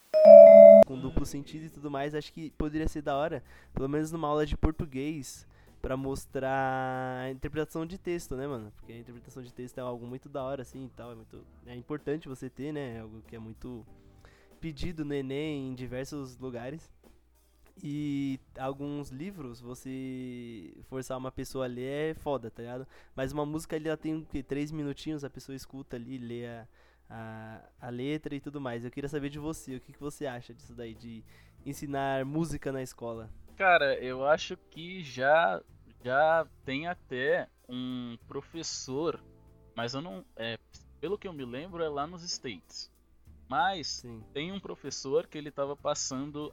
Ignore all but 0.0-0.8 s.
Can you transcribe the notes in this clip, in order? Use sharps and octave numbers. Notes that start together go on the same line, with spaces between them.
D#5
G#3 D5 E5
G#3